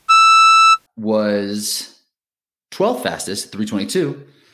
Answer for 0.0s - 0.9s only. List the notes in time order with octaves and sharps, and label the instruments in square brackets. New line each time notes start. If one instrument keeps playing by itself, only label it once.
[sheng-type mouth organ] E6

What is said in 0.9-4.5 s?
was 12th fastest, 322.